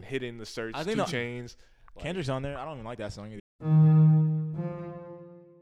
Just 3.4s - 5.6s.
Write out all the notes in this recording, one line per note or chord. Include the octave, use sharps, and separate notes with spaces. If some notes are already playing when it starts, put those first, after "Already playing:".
D#3
F3